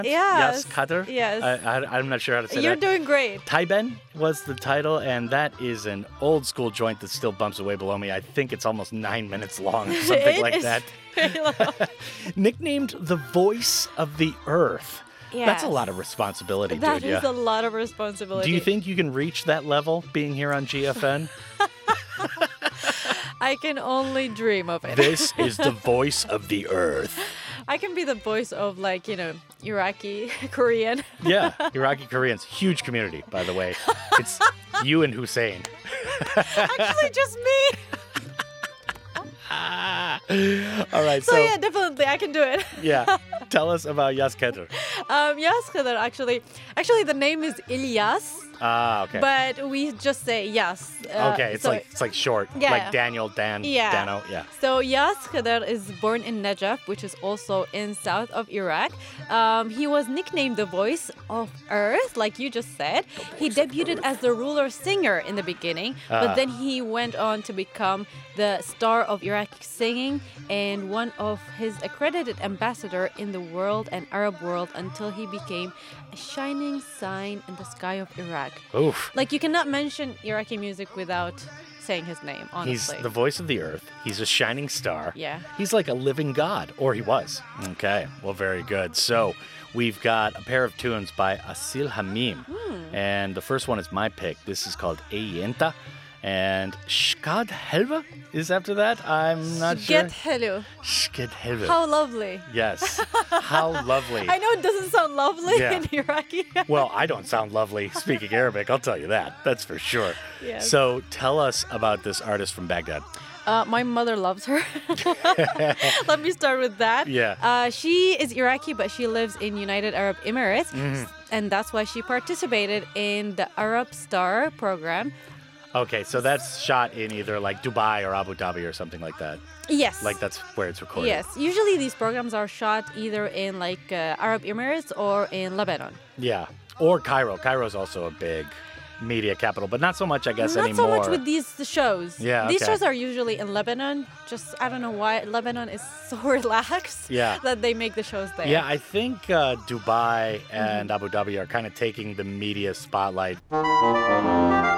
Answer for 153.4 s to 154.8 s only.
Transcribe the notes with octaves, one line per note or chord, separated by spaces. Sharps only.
D#3
B5
A#2
D5
G#2
F2
G4
F5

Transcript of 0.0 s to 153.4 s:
Yes, Yas Kadr. yes. I, I'm not sure how to say that. You're doing great. Tayben was the title, and that is an old school joint that still bumps away below me. I think it's almost nine minutes long, something like that. Nicknamed the voice of the earth. That's a lot of responsibility, That is a lot of responsibility. Do you think you can reach that level being here on GFN? I can only dream of it. this is the voice of the earth. I can be the voice of like you know Iraqi, Korean. Yeah, Iraqi Koreans, huge community, by the way. It's you and Hussein. Actually, just me. All right, So, so, yeah, definitely I can do it. yeah, tell us about Yas Kedr. Um, yes, Khadr, actually, actually the name is Ilyas, Ah, okay. but we just say yes. Uh, okay, it's so- like it's like short, Yeah. like Daniel, Dan, Yeah. Dano, yeah. So Yas Khadr is born in Najaf, which is also in south of Iraq. Um, he was nicknamed the voice of Earth, like you just said. He debuted as the ruler singer in the beginning, Ah. but then he went on to become the star of Iraqi singing and one of his accredited ambassador in the world and Arab world until he became a shining sign in the sky of Iraq. Oof. Like you cannot mention Iraqi music without saying his name, honestly. He's the voice of the earth. He's a shining star. Yeah. He's like a living god, or he was. Okay, well, very good. So we've got a pair of tunes by Aseel Hameem. Hmm. And the first one is my pick. This is called Eyenta. And Shkad Helva is after that. I'm not sure. Get hello. Shkad Helva. How lovely. Yes. How lovely. I know it doesn't sound lovely Yeah. in Iraqi. Well, I don't sound lovely speaking Arabic, I'll tell you that. That's for sure. Yes. So tell us about this artist from Baghdad. Uh, my mother loves her. Let me start with that. Yeah. Uh, she is Iraqi, but she lives in United Arab Emirates, Mhm. and that's why she participated in the Arab Star program. Okay, so that's shot in either like Dubai or Abu Dhabi or something like that. Yes. Like that's where it's recorded. Yes. Usually these programs are shot either in like uh, Arab Emirates or in Lebanon. Yeah. Or Cairo. Cairo's also a big media capital, but not so much, I guess, Not anymore. so much with these shows. Yeah, These okay. shows are usually in Lebanon. Just I don't know why Lebanon is so relaxed. Yeah. That they make the shows there. Yeah, I think uh, Dubai and Abu Dhabi are kind of taking the media spotlight